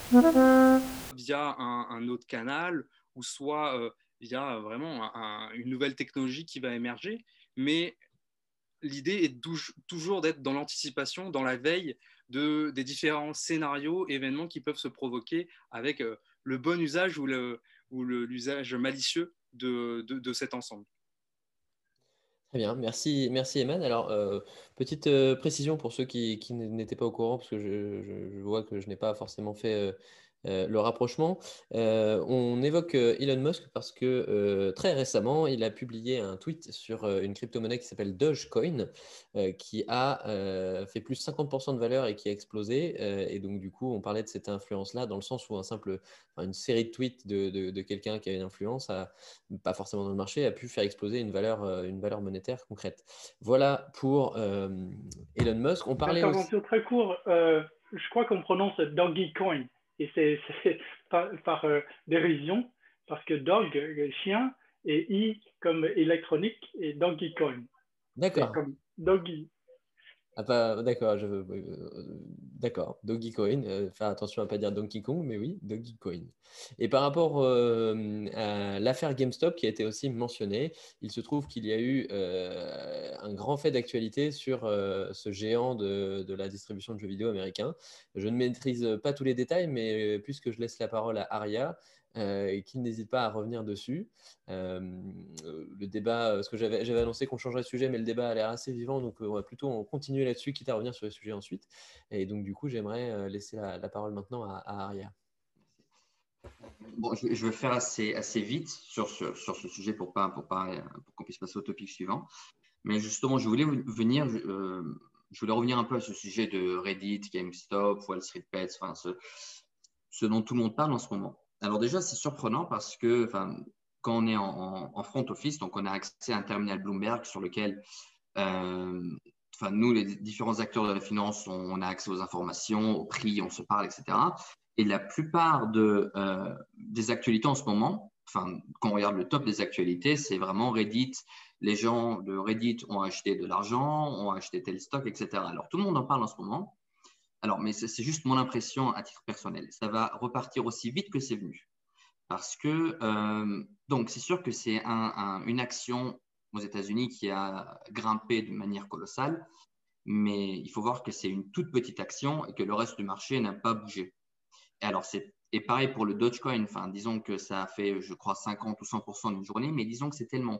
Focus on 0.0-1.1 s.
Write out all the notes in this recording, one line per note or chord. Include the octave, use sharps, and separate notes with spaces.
B3
E4
C4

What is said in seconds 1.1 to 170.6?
via un, autre canal, ou soit euh, via vraiment une nouvelle technologie qui va émerger. Mais l'idée est toujours d'être dans l'anticipation, dans la veille de, des différents scénarios, événements qui peuvent se provoquer avec euh, le bon usage ou l'usage malicieux de cet ensemble. Très bien, merci, merci Eman. Alors, euh, petite euh, précision pour ceux qui, n'étaient pas au courant, parce que je, vois que je n'ai pas forcément fait euh, le rapprochement. Euh, on évoque euh, Elon Musk parce que très récemment, il a publié un tweet sur une crypto-monnaie qui s'appelle Dogecoin, qui a fait plus 50% de valeur et qui a explosé. Et donc, du coup, on parlait de cette influence-là dans le sens où un simple, enfin, une série de tweets de, de- de quelqu'un qui a une influence, a, pas forcément dans le marché, a pu faire exploser une valeur, une valeur monétaire concrète. Voilà pour Elon Musk. On parlait aussi. Très court. je crois qu'on prononce Doggy Coin. Et c'est par, par, euh, dérision, parce que dog, euh, chien, et i comme électronique, et Doggy Coin. D'accord. Doggy. Ah, d'accord, je, euh, d'accord. Coin, euh, faire attention à pas dire Donkey Kong, mais oui, Doggy Coin. Et par rapport euh, à l'affaire GameStop qui a été aussi mentionnée, il se trouve qu'il y a eu un grand fait d'actualité sur ce géant de, la distribution de jeux vidéo américain. Je ne maîtrise pas tous les détails, mais puisque je laisse la parole à Aria, et qu'il n'hésite pas à revenir dessus. Euh, le débat, parce que j'avais annoncé qu'on changerait de sujet, mais le débat a l'air assez vivant, donc euh, on va plutôt continuer là-dessus, quitte à revenir sur le sujet ensuite. Et donc, du coup, j'aimerais euh, laisser la, parole maintenant à, à. Bon, je, je vais faire assez, vite sur, ce sujet pour, pas, qu'on puisse passer au topic suivant. Mais justement, je voulais euh, revenir un peu à ce sujet de Reddit, GameStop, Wall Street Bets, enfin, ce, ce dont tout le monde parle en ce moment. Alors déjà, c'est surprenant parce que quand on est en, front office, donc on a accès à un terminal Bloomberg sur lequel euh, nous, les différents acteurs de la finance, on, a accès aux informations, aux prix, on se parle, etc. Et la plupart euh, des actualités en ce moment, quand on regarde le top des actualités, c'est vraiment Reddit. Les gens de Reddit ont acheté de l'argent, ont acheté tel stock, etc. Alors tout le monde en parle en ce moment. Alors, mais c'est juste mon impression à titre personnel. Ça va repartir aussi vite que c'est venu. Parce que, euh, donc, c'est sûr que c'est un, un, une action aux États-Unis qui a grimpé de manière colossale, mais il faut voir que c'est une toute petite action et que le reste du marché n'a pas bougé. Et alors, c'est et pareil pour le Dogecoin. Disons que ça a fait, je crois, 50 ou 100% d'une journée, mais disons que c'est tellement